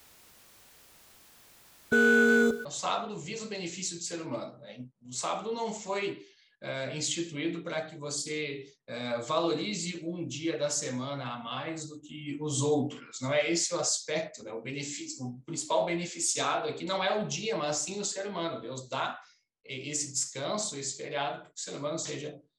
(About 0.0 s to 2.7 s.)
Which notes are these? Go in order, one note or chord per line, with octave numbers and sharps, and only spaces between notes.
A#3 G#4 A#4 F#6